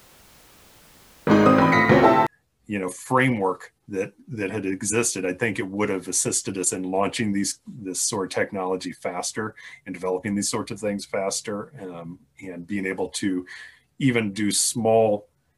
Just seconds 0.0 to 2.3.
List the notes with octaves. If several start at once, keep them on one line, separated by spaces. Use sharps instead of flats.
G#1 G#2 G#3 D#4
G#1 C4 D#6
A1 B5
A2 F5 A#6 B6 C#7
D2 F3 F#3 C4 C#4
E4 G4 C5 A5 E6